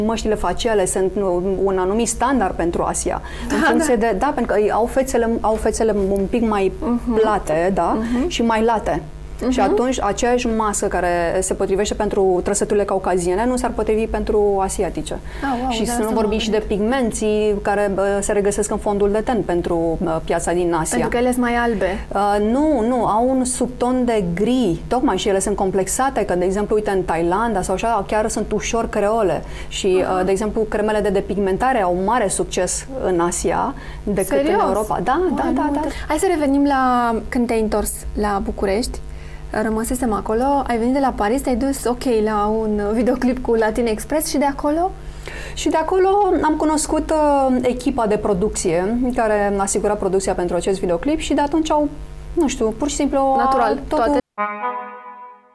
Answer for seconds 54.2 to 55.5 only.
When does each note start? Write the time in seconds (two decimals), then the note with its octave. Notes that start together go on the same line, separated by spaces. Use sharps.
54.38 G#3
54.62 B3